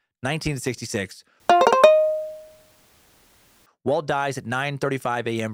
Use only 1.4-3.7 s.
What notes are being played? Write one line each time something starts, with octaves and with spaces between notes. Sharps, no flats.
F4
C5
A#4
C5
D#5